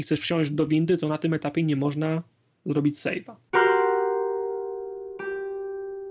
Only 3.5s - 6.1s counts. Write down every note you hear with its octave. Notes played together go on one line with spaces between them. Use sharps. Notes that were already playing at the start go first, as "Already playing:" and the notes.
F#4 G4 A#4 C6 F6 F#6
G4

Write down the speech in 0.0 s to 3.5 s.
chcesz wsiąść do windy, to na tym etapie nie można zrobić save'a.